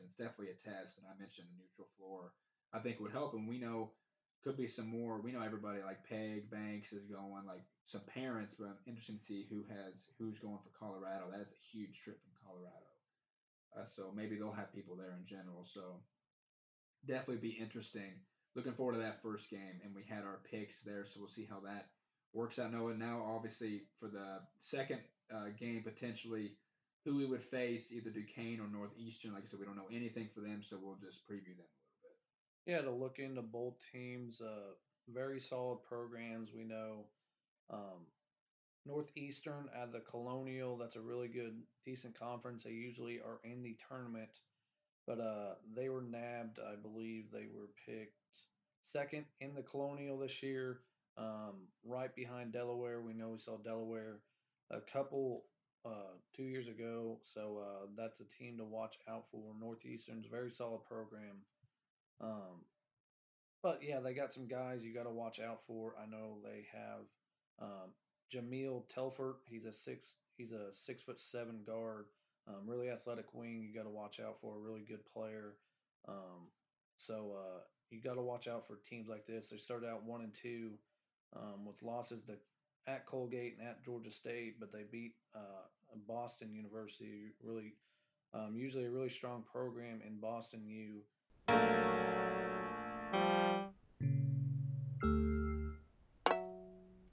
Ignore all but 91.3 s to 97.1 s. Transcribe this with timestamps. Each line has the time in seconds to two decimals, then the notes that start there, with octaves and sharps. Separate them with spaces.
91.48 A#1 F#3 A3 A#3
93.13 F3 G3
94.01 A#2 C#3
95.00 D2 A3 G4 E6 F6 C7
96.26 F#3 E5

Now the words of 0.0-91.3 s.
And it's definitely a test. And I mentioned a neutral floor, I think would help. And we know could be some more. We know everybody like Peg Banks is going, like some parents, but I'm interested to see who has who's going for Colorado. That is a huge trip from Colorado. Uh, so maybe they'll have people there in general. So definitely be interesting. Looking forward to that first game, and we had our picks there, so we'll see how that works out. Noah, now obviously for the second uh, game potentially who we would face, either Duquesne or Northeastern. Like I said, we don't know anything for them, so we'll just preview them a little bit. Yeah, to look into both teams, uh, very solid programs. We know um, Northeastern at the Colonial. That's a really good, decent conference. They usually are in the tournament, but uh, they were nabbed. I believe they were picked second in the Colonial this year, um, right behind Delaware. We know we saw Delaware a couple uh, two years ago, so uh, that's a team to watch out for. Northeastern's very solid program. Um, but yeah, they got some guys you got to watch out for. I know they have um, Jahmyl Telfort. He's a six. He's a six foot seven guard. Um, really athletic wing. You got to watch out for a really good player. Um, so uh, you got to watch out for teams like this. They started out one and two um, with losses to at Colgate and at Georgia State, but they beat uh, Boston University. Really Um, usually a really strong program in Boston U.